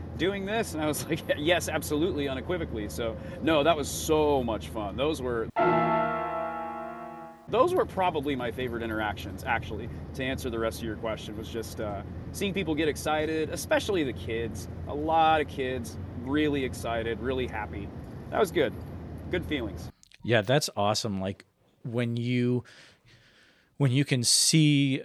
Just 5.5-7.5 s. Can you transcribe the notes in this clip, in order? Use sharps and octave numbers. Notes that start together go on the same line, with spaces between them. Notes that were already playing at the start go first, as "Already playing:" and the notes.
D#2 E3 F4 E5 F5 A5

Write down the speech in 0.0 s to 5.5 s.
doing this? And I was like, yes, absolutely, unequivocally. So no, that was so much fun. Those were